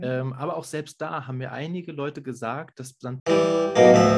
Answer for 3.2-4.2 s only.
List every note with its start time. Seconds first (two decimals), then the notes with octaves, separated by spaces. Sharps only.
3.27 E3 G3
3.76 B1 B2 A#3
3.94 D2 F3 E5